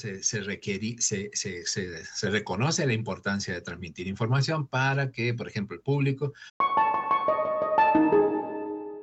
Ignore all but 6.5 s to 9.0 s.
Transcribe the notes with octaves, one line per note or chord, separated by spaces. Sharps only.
C#6
A5
C#6
C#6
D#5
D#5
D#5
A5
D#4
G#4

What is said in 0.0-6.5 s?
Se, se, se, se, se, reconoce la importancia de transmitir información para que, por ejemplo, el público